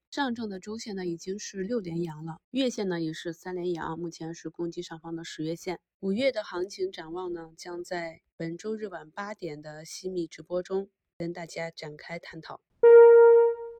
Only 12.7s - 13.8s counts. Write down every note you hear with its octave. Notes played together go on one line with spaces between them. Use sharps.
A#4